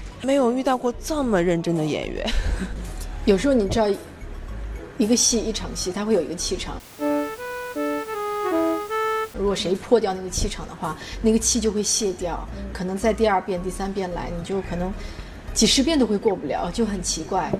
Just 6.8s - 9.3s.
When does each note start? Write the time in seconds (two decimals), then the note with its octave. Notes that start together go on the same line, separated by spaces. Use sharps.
7.00 D4 A4
7.38 B4
7.76 D4 A4
8.07 A4
8.14 G#4
8.45 F#4
8.51 E4 G#4
8.90 A4